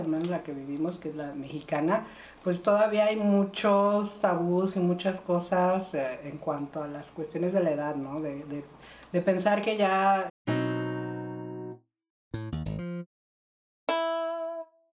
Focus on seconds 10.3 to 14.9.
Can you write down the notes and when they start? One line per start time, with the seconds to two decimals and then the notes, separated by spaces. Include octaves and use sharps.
10.47 B2 F#3 C4 D#4
12.34 A2
12.52 D#2
12.65 G#1
12.79 F3
13.89 E4